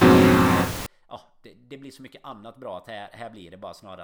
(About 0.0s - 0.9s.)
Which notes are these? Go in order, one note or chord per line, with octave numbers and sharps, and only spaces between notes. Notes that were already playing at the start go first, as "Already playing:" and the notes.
F2 G#2 B2 F#3 C4 C#4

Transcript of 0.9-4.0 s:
ja, det, det, blir så mycket annat bra att här, här blir det bara snarare